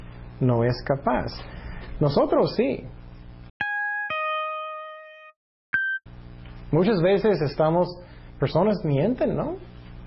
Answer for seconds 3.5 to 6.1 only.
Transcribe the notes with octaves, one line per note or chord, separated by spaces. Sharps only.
G#5
D#5
G6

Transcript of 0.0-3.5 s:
No es capaz. Nosotros sí.